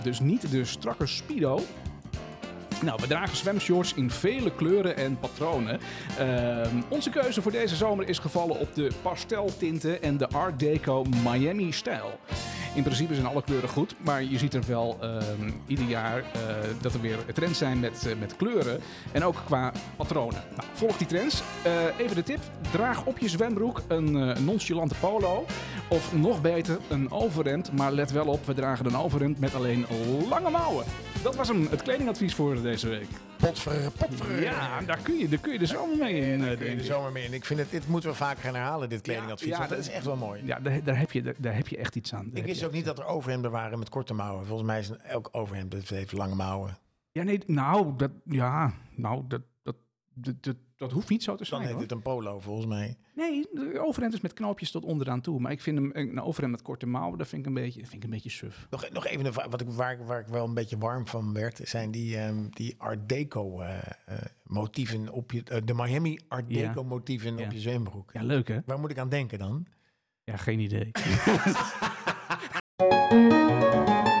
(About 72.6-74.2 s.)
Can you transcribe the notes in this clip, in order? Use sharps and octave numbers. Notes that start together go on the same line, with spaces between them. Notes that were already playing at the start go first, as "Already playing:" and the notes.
F#3
G#5
A#3
D#4
B2
C#5
D2
G#3
A5